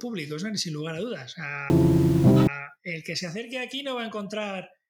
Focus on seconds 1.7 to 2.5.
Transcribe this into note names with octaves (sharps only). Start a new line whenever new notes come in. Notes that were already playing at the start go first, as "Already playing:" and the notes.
Already playing: F2 C#3 E3
C3 D#3 G3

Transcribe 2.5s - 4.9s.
el que se acerque aquí no va a encontrar